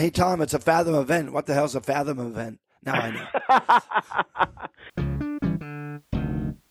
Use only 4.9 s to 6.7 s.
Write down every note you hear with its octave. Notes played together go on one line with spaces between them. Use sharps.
C#2 C#3 F3
D4
G1 E3 G3 C#4
D3
F1 D2 D#3